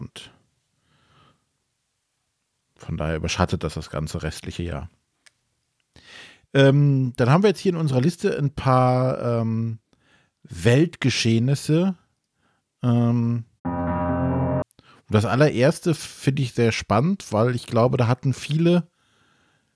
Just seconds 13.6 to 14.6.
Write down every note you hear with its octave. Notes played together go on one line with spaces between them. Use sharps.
F2
F2
C3
F#1